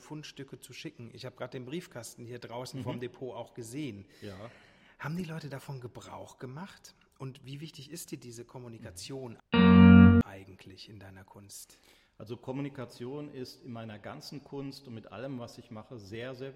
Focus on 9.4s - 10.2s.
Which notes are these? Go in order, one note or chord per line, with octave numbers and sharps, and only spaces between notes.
F#2 A#3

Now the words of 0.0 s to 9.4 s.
Fundstücke zu schicken. Ich habe gerade den Briefkasten hier draußen mhm. vom Depot auch gesehen. Ja. Haben die Leute davon Gebrauch gemacht? Und wie wichtig ist dir diese Kommunikation mhm.